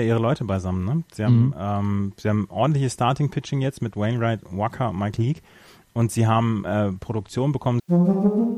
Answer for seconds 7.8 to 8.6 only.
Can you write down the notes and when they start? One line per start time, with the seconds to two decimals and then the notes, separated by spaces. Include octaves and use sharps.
7.89 F3
8.05 G3
8.21 G#3
8.37 A#3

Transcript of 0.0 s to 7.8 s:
ihre Leute beisammen, ne? Sie haben, mhm. ähm, sie haben ordentliches Starting-Pitching jetzt mit Wainwright, Walker, Mike Leake. Und sie haben äh, Produktion bekommen